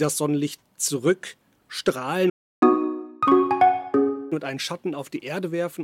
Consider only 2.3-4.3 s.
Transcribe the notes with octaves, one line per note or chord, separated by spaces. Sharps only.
B3 D#4 F#4 D#6
D#6
C#4 F#4 C#6
G#5
F#5
C#4 G#4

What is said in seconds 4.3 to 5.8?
und einen Schatten auf die Erde werfen